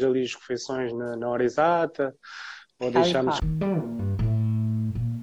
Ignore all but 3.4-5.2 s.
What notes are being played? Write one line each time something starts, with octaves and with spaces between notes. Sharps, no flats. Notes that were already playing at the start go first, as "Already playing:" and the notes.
D#3
G3
A#2
G2
A2
A#2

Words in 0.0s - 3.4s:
ali as refeições na, na hora exata, ou e qual.